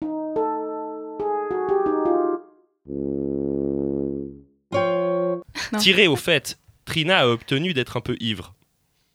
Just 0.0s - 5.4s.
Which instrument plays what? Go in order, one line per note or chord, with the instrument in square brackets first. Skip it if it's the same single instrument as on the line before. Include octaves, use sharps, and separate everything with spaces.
[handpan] D#4
A4
G#4
F#4
G4
D#4
F4
[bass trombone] C#2
[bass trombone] F3 [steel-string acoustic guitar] F4 C#5 G5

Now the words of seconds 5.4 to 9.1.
Non. Tirez au fait, Trina a obtenu d'être un peu ivre.